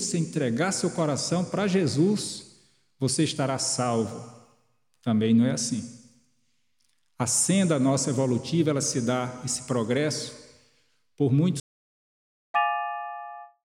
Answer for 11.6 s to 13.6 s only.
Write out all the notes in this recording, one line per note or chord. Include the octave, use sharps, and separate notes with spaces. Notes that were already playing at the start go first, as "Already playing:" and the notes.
F5 G#5 D6 A6 D#7 F7